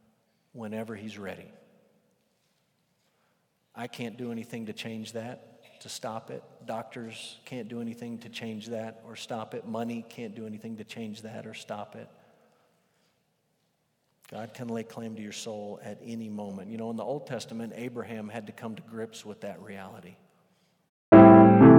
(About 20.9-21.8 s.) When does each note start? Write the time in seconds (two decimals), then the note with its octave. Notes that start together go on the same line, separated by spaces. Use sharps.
21.12 A2 G3 C4 E4
21.61 C3 E3 A3